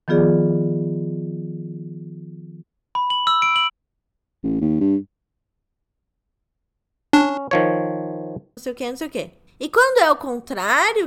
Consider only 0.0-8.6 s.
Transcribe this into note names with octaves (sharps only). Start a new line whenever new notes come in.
D#3 F3 B3 F4 G#4 D5
B5
F#7
E6
D7
F#7
A1
D#2
G2
C#4 D4
D#3 F3 C#5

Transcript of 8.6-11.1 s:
sei o que, não sei o que. E quando é o contrário,